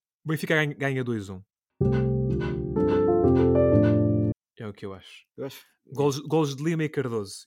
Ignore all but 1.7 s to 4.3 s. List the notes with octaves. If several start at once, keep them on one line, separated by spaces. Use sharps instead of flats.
C2 C3 A3 C4 G4
D2 D3 F3
G2 F3 C4 A4
A4
F4
F2 C3 F3 C4 G4
A4
D5
A2 F3 D4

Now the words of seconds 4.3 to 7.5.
É o que eu acho. Eu acho. Golos, golos de Lima e Cardoso.